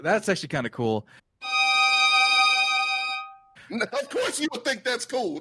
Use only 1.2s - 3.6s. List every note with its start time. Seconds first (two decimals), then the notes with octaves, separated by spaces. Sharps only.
1.45 G5 D#6 D7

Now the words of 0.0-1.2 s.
That's actually kind of cool.